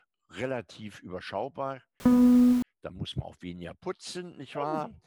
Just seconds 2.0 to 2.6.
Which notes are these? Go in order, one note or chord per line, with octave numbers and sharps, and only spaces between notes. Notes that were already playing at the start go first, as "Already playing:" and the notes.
B3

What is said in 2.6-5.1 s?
Da muss man auch weniger putzen, nicht wahr?